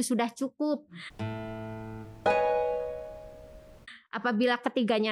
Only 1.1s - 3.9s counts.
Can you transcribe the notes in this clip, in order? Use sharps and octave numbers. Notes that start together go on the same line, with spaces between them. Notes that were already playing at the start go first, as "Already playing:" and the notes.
A2
B4 C#5 D#5 G#5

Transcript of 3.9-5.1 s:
Apabila ketiganya